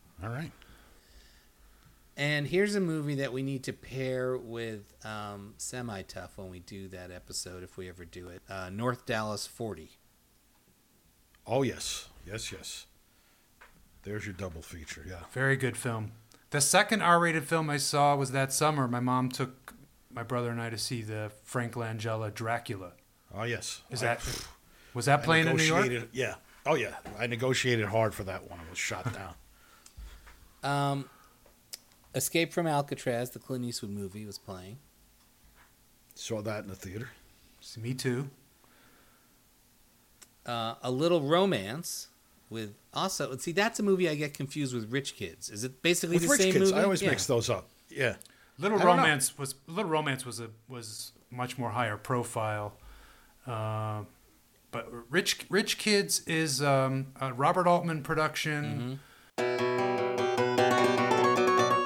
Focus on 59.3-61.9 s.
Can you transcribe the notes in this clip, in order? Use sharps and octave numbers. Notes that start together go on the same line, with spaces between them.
B2 E4
B2
G3
B2
B2 G4
B2 B4
B2 G4
F#4
G3
G4
B2 F#4
A4
F#3
C#5
F#3 D5
C#5
B2 D5
C#5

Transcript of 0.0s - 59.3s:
All right. And here's a movie that we need to pair with um, Semi Tough when we do that episode, if we ever do it. Uh, North Dallas 40. Oh yes, yes, yes. There's your double feature. Yeah. Very good film. The second R-rated film I saw was that summer. My mom took my brother and I to see the Frank Langella Dracula. Oh yes. Is I- that was that I playing in New York? Yeah. Oh yeah. I negotiated hard for that one. It was shot down. Um, Escape from Alcatraz, the Clint Eastwood movie, was playing. Saw that in the theater. See, Me too. Uh, a little romance with also. See, that's a movie I get confused with Rich Kids. Is it basically With the rich same kids, movie? I always Yeah. mix those up. Yeah. Little I know. Romance was Little Romance was a was much more higher profile. Uh, but Rich Rich Kids is um, a Robert Altman production.